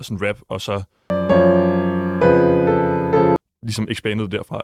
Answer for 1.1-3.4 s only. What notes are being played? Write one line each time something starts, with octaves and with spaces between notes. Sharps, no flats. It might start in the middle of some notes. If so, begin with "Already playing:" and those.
Already playing: F#2 F3 D5
F#2 F3 C#5
F2 C#3 F3 B4
A4
C#3 F3 A4